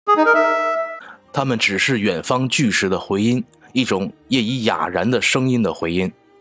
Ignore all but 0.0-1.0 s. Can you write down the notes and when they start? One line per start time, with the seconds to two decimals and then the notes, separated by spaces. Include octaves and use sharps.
0.08 G#4
0.17 D#4
0.26 A#4
0.35 E5